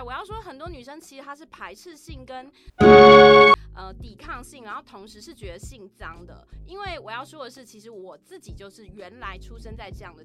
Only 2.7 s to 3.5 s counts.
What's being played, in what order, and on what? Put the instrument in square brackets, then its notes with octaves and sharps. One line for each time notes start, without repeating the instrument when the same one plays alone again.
[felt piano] D2 [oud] G#3 F4 [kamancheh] C#5 F#5 [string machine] C#6